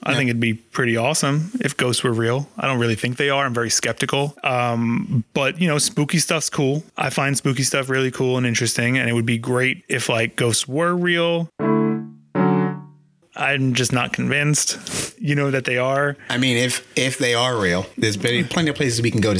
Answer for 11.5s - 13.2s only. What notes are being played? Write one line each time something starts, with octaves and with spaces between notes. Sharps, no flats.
D3 A3 E4
D3 F#3 C#4